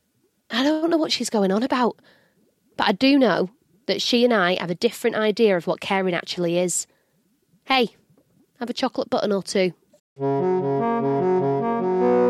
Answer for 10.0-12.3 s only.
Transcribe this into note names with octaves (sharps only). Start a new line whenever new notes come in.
C#3
F#3
C#3
A#3
C#3
F#3
C#3
A#3
F#3
B3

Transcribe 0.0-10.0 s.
I don't know what she's going on about, but I do know that she and I have a different idea of what caring actually is. Hey, have a chocolate button or two.